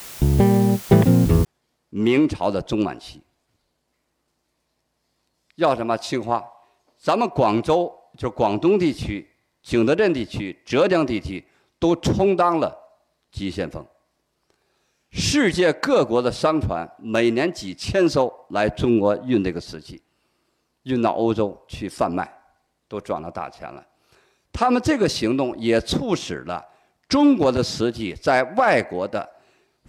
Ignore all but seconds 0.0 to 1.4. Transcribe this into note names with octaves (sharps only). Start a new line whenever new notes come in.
C#2
A#2 G3
A2 E3 G3
A#2 F3 C4
G#1 E2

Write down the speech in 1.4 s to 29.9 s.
明朝的中晚期。要什么青花？咱们广州就是广东地区、景德镇地区、浙江地区都充当了急先锋。世界各国的商船每年几千艘来中国运这个瓷器，运到欧洲去贩卖，都赚了大钱了。他们这个行动也促使了。中国的瓷器在外国的